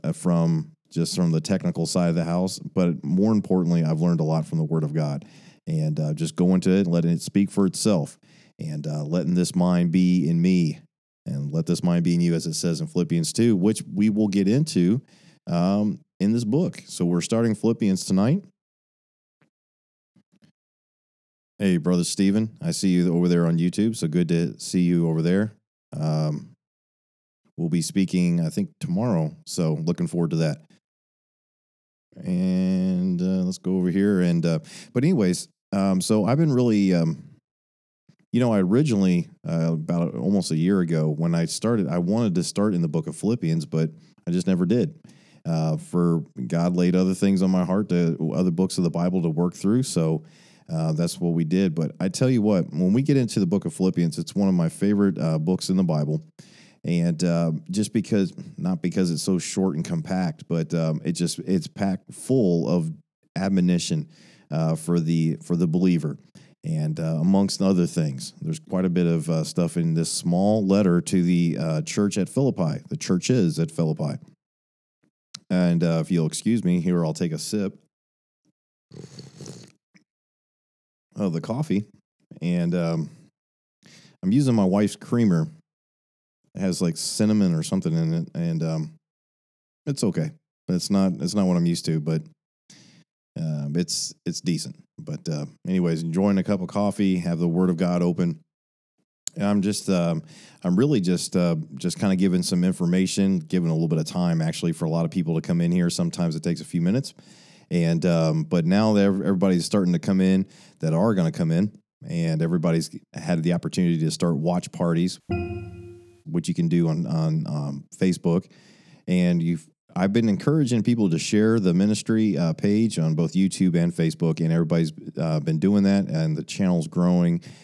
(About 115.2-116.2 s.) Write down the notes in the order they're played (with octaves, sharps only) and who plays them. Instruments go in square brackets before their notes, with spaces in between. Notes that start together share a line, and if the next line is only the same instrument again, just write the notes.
[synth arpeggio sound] F2 G#2 F4 F6 D#7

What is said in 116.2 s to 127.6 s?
which you can do on on um, Facebook, and you've I've been encouraging people to share the ministry uh, page on both YouTube and Facebook, and everybody's uh, been doing that, and the channel's growing,